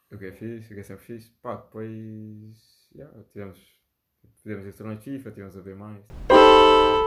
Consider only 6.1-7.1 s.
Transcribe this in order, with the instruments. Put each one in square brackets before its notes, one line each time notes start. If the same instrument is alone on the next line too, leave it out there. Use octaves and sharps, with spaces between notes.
[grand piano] D#4 G4 C5 [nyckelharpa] A4 B5